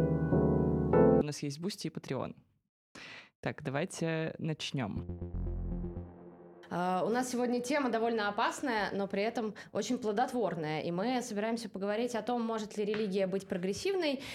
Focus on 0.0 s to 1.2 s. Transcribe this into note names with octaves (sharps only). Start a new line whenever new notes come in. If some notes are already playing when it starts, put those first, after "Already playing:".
Already playing: D#2 C#3 E3 G3 B4
D#2 C#3 F#3 A3
D#2 C#3 F3 A3 C4 A4 B4